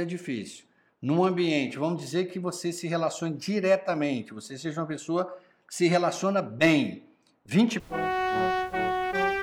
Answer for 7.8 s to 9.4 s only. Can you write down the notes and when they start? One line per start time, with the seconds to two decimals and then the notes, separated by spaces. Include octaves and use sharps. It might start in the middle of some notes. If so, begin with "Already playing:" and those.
7.91 G#2 E3 F#4
8.31 A2 F#3
8.72 A2 F#3 F#4
9.12 F#3 G4